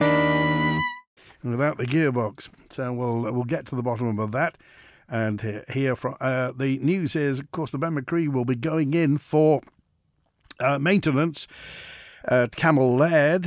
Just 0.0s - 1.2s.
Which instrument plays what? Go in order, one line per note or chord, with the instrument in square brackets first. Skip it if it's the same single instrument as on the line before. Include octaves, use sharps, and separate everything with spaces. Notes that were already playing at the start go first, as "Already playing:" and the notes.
[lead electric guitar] D#2 D#4 [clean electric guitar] D4 A#4 D5 [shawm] B5